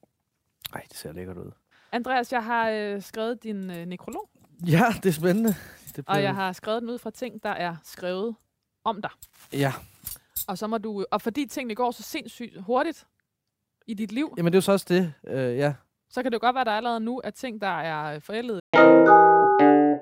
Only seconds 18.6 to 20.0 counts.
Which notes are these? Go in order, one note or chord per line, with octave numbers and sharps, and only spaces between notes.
E3 C4 E4 A#4 C5 D#5
G4 G#5 D#6 F#6
D3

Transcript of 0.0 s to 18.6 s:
Ej, det ser lækkert ud. Andreas, jeg har øh, skrevet din øh, nekrolog, Ja, det er spændende. Det og jeg har skrevet den ud fra ting, der er skrevet om dig. Ja, Og så må du, og fordi tingene går så sindssygt hurtigt i dit liv, jamen det er jo så også det. Øh, ja. så kan det jo godt være, at der allerede nu er ting, der er forældet